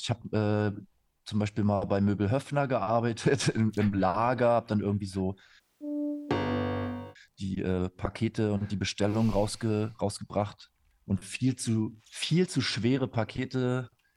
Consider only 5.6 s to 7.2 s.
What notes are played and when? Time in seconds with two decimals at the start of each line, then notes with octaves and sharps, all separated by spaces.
5.82 D4
6.31 G1 B3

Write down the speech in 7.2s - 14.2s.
die äh, Pakete und die Bestellungen rausge rausgebracht und viel zu viel zu schwere Pakete